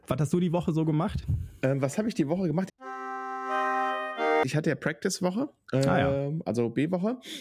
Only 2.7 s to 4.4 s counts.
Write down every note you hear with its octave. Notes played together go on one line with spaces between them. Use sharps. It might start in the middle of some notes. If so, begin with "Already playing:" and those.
C4 G4
D#5
A#3 D#4 G4 F5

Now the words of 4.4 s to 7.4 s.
Ich hatte ja Practice-Woche, ähm, Ah, ja. also B-Woche.